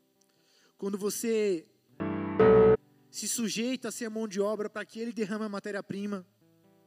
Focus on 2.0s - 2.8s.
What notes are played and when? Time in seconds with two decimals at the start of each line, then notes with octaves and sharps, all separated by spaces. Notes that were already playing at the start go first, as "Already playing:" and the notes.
Already playing: G2 E3 A3 E4
2.39 C2 B2 F#3 A4